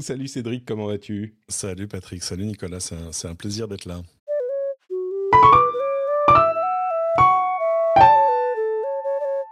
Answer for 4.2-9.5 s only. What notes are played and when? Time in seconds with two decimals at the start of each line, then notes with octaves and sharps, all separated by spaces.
4.28 D5
4.40 B4
4.49 C#5
4.90 F#4
5.11 G4
5.32 A4 B5
5.43 C#6
5.52 B4 D6
5.73 B4
5.80 C#5
6.08 D5
6.28 D6
6.35 E5 E6
6.55 E5
6.63 F#5
6.91 E5
7.18 F#5 C#6
7.59 E5
7.96 G5
8.00 C#5 A5
8.09 D5
8.15 C#5
8.28 B4
8.56 A4
8.84 C#5
9.04 C#5
9.20 D5
9.25 C#5